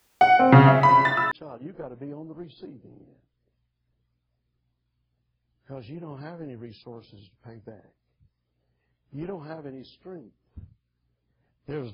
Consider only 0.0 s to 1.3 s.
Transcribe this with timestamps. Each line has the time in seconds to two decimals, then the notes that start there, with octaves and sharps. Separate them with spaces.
0.21 F#5
0.39 C4
0.52 C#3
0.67 E5
0.83 B5
1.05 A6
1.17 E6